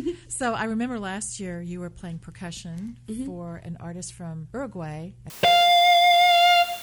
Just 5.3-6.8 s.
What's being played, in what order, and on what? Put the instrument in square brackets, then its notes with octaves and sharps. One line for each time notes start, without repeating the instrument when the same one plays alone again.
[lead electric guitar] F5